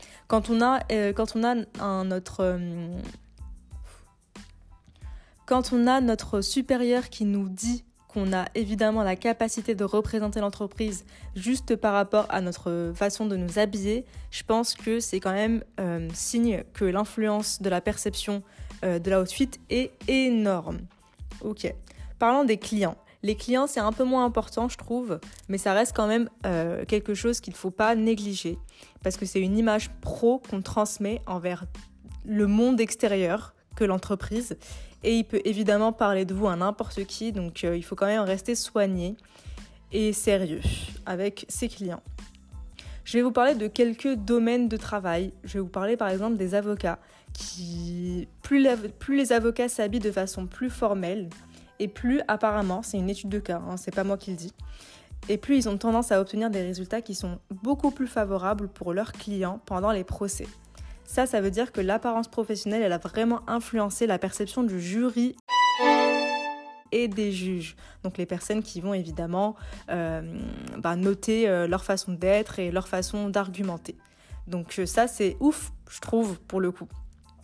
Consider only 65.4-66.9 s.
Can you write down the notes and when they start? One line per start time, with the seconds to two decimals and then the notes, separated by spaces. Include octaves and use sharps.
65.50 B5
65.80 B3 D4 A4 A5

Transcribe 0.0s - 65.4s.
Quand on a, euh, quand on a un, notre, euh, quand on a notre supérieur qui nous dit qu'on a évidemment la capacité de représenter l'entreprise juste par rapport à notre façon de nous habiller, je pense que c'est quand même euh, signe que l'influence de la perception de l'outfit est énorme. Ok. Parlons des clients. Les clients, c'est un peu moins important, je trouve, mais ça reste quand même euh, quelque chose qu'il ne faut pas négliger, parce que c'est une image pro qu'on transmet envers le monde extérieur que l'entreprise, et il peut évidemment parler de vous à n'importe qui, donc euh, il faut quand même rester soigné et sérieux avec ses clients. Je vais vous parler de quelques domaines de travail. Je vais vous parler par exemple des avocats qui, plus, les avocats s'habillent de façon plus formelle, et plus apparemment, c'est une étude de cas, hein, c'est pas moi qui le dis, et plus ils ont tendance à obtenir des résultats qui sont beaucoup plus favorables pour leurs clients pendant les procès. Ça, ça veut dire que l'apparence professionnelle, elle a vraiment influencé la perception du jury